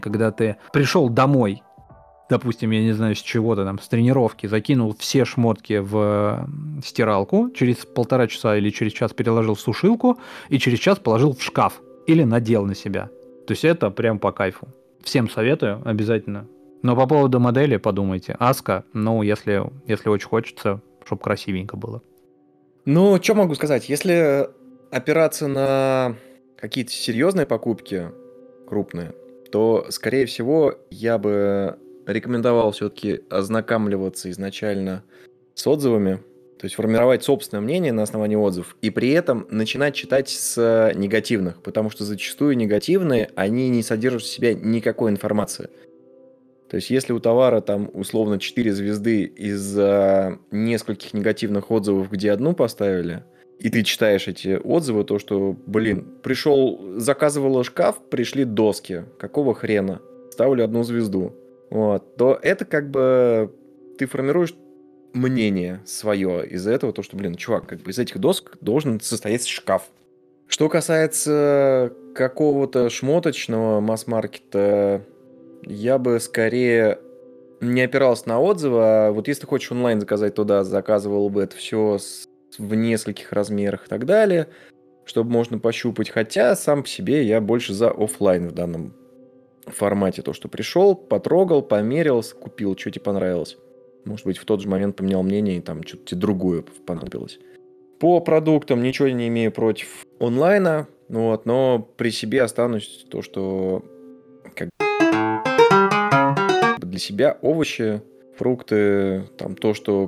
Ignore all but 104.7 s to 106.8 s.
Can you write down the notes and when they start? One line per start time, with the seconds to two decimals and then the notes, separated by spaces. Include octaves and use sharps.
104.80 G#4
105.00 E4
105.12 A2
105.45 C4
105.58 A#4
105.71 G3
105.91 G#3
106.11 C#3
106.37 G3
106.49 F#4
106.62 A#3